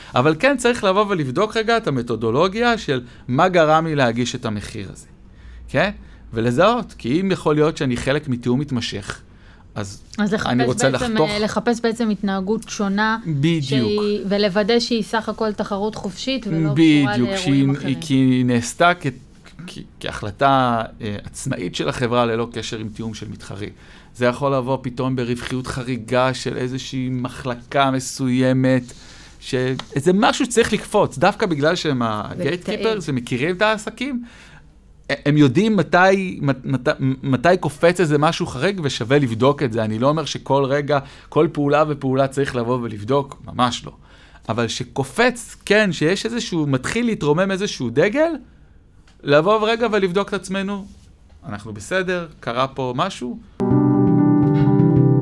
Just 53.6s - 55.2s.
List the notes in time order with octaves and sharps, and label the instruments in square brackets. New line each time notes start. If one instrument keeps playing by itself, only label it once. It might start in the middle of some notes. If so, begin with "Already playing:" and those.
Already playing: [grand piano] B2 G3 F#4
[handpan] C3 [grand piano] D4
[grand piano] G3
[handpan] E3
[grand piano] D4
[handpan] D3 [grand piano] G3
[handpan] C3
[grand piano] G3
[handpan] E3
[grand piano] G3
[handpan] C3